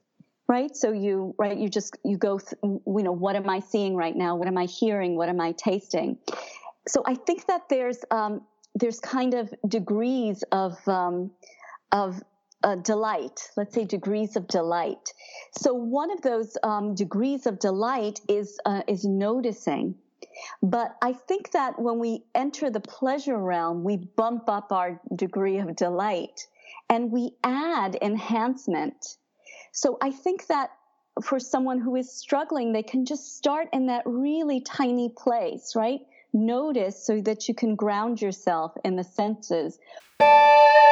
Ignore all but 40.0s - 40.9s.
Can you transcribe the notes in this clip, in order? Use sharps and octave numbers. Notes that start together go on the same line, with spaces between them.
D5 A5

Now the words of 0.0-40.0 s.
right? So you right you just you go th- you know what am i seeing right now? What am i hearing? What am i tasting? So i think that there's um, there's kind of degrees of um, of uh, delight. Let's say degrees of delight. So one of those um, degrees of delight is uh, is noticing. But I think that when we enter the pleasure realm, we bump up our degree of delight and we add enhancement. So I think that for someone who is struggling, they can just start in that really tiny place, right? Notice so that you can ground yourself in the senses.